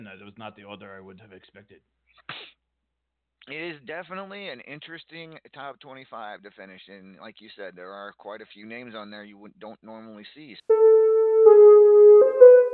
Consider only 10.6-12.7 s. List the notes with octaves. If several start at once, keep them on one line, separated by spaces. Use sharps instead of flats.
A4
G#4
C5
B4